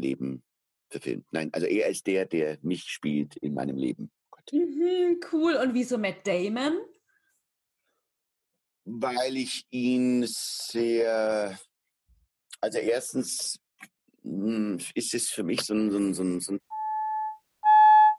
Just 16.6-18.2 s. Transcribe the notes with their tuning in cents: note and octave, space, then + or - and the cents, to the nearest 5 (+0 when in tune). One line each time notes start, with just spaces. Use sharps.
A5 -30
A5 -45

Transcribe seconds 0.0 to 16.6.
Leben verfilmt. Nein, also er ist der, der mich spielt in meinem Leben. Mhm, cool. Und wieso Matt Damon? Weil ich ihn sehr, also erstens ist es für mich so ein, so ein, so ein, so ein